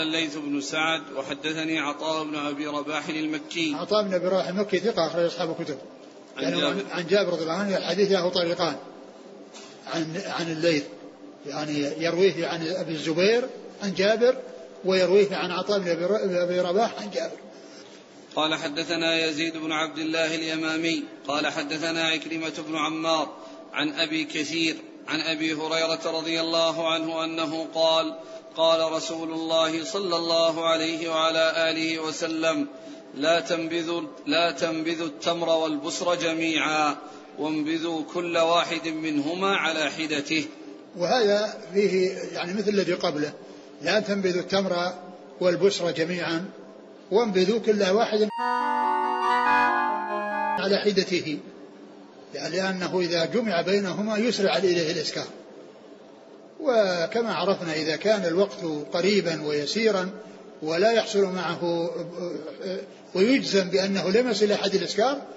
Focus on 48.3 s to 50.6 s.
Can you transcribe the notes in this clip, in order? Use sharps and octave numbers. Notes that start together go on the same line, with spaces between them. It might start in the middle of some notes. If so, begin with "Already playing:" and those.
Already playing: A#5
B3
D4
F#4
B3
B3 D6
B5
A#5
D4 G#5
F4
G#3
G#3
D4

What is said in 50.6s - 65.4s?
على حدته. يعني لأنه إذا جمع بينهما يسرع إليه الإسكار. وكما عرفنا إذا كان الوقت قريبا ويسيرا ولا يحصل معه ويجزم بأنه لم يصل إلى حد الإسكار